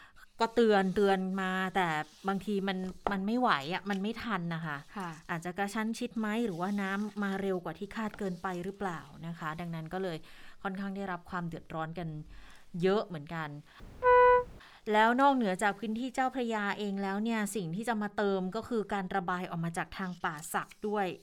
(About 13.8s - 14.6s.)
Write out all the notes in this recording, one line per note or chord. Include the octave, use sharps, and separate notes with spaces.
B4